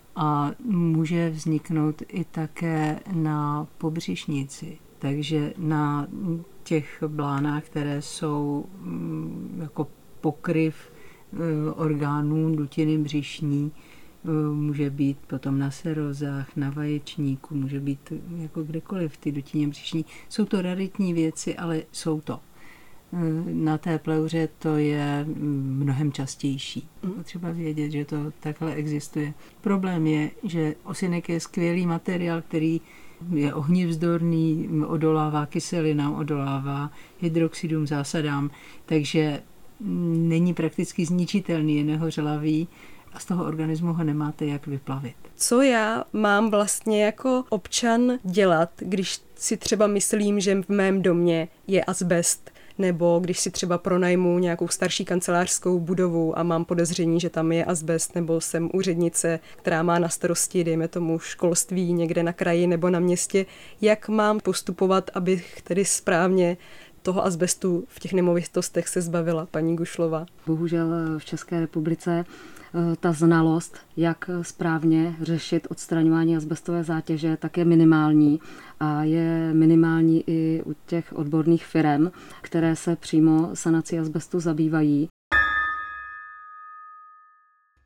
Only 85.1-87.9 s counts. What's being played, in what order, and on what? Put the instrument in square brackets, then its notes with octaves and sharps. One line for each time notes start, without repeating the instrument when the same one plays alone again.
[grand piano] D#6 G#6 A6